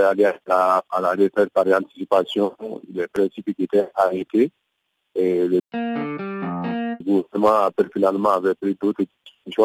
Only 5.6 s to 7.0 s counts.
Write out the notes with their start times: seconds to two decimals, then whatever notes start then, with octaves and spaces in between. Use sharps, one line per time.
5.74 A#3
5.96 D3
6.19 G3
6.42 F2
6.64 A#3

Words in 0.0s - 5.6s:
aller à, la retraite par anticipation, les principes qui étaient arrêtés. Et le